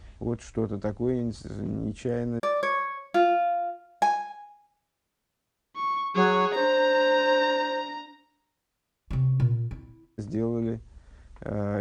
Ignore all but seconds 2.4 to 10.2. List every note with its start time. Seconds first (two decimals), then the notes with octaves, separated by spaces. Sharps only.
2.43 D5
2.63 C#5
3.14 F4
4.02 G#5
5.76 C#6
6.15 F#3 G#4 C#5
6.55 D4 C5 A#5
9.11 C3 C#4
9.40 A#2
9.71 E4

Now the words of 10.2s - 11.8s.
сделали э,